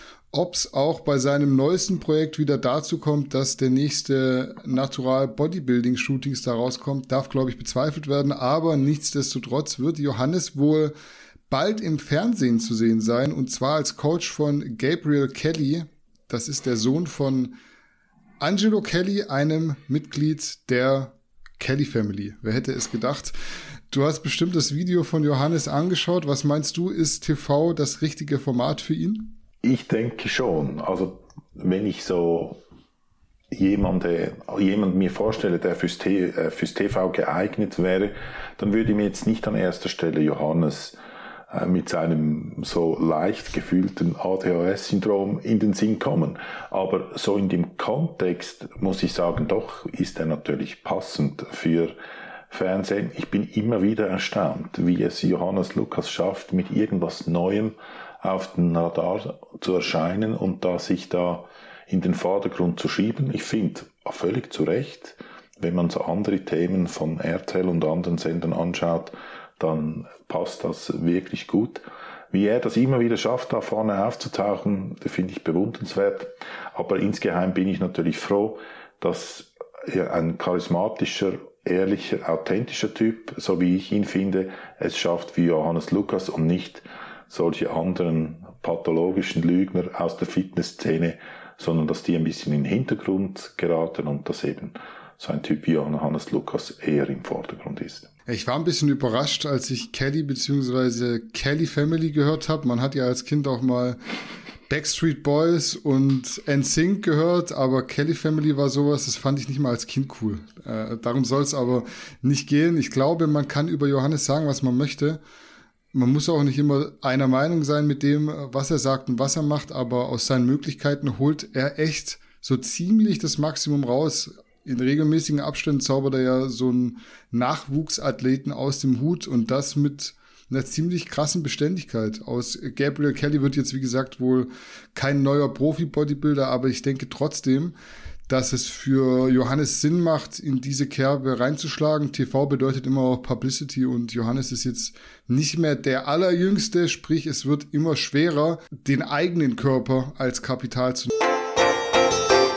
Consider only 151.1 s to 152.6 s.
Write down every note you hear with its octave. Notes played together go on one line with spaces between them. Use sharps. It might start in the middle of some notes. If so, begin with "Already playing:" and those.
Already playing: A4
D3 F3 C4
D3 F3 C4 A#4
D3 F3 C4 A#4
A4
D3 F3 C4 G4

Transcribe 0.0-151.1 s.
Ob es auch bei seinem neuesten Projekt wieder dazu kommt, dass der nächste Natural Bodybuilding Shootings da rauskommt, darf, glaube ich, bezweifelt werden. Aber nichtsdestotrotz wird Johannes wohl bald im Fernsehen zu sehen sein und zwar als Coach von Gabriel Kelly. Das ist der Sohn von Angelo Kelly, einem Mitglied der Kelly Family. Wer hätte es gedacht? Du hast bestimmt das Video von Johannes angeschaut. Was meinst du, ist TV das richtige Format für ihn? Ich denke schon. Also wenn ich so jemande, jemand mir vorstelle, der fürs, äh, fürs TV geeignet wäre, dann würde mir jetzt nicht an erster Stelle Johannes äh, mit seinem so leicht gefühlten ADHS-Syndrom in den Sinn kommen. Aber so in dem Kontext muss ich sagen, doch ist er natürlich passend für Fernsehen. Ich bin immer wieder erstaunt, wie es Johannes Lukas schafft, mit irgendwas Neuem auf den Radar zu erscheinen und da sich da in den Vordergrund zu schieben. Ich finde völlig zu Recht, wenn man so andere Themen von RTL und anderen Sendern anschaut, dann passt das wirklich gut. Wie er das immer wieder schafft, da vorne aufzutauchen, finde ich bewundernswert. Aber insgeheim bin ich natürlich froh, dass ein charismatischer, ehrlicher, authentischer Typ, so wie ich ihn finde, es schafft wie Johannes Lukas und nicht solche anderen pathologischen Lügner aus der Fitnessszene, sondern dass die ein bisschen in den Hintergrund geraten und dass eben so ein Typ wie Johannes Lukas eher im Vordergrund ist. Ich war ein bisschen überrascht, als ich Kelly bzw. Kelly Family gehört habe. Man hat ja als Kind auch mal Backstreet Boys und NSYNC gehört, aber Kelly Family war sowas, das fand ich nicht mal als Kind cool. Äh, darum soll es aber nicht gehen. Ich glaube, man kann über Johannes sagen, was man möchte. Man muss auch nicht immer einer Meinung sein mit dem, was er sagt und was er macht, aber aus seinen Möglichkeiten holt er echt so ziemlich das Maximum raus in regelmäßigen Abständen zaubert er ja so einen Nachwuchsathleten aus dem Hut und das mit einer ziemlich krassen Beständigkeit. Aus Gabriel Kelly wird jetzt, wie gesagt, wohl kein neuer Profi-Bodybuilder, aber ich denke trotzdem, dass es für Johannes Sinn macht, in diese Kerbe reinzuschlagen. TV bedeutet immer auch Publicity und Johannes ist jetzt nicht mehr der allerjüngste, sprich es wird immer schwerer, den eigenen Körper als Kapital zu